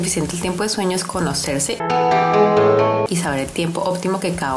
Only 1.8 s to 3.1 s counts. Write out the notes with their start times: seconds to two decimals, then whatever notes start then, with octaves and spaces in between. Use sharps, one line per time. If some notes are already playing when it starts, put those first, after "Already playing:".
Already playing: E3 A4
1.90 B3
2.11 E3 G4
2.33 G#3
2.57 A2
2.79 A3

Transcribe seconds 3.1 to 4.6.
y saber el tiempo óptimo que cada